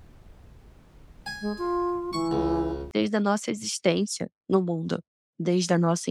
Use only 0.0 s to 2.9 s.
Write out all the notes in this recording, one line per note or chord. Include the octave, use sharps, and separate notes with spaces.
G#5
G#3
F4
E3 C#6
C#2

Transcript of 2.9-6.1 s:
desde a nossa existência no mundo, desde a nossa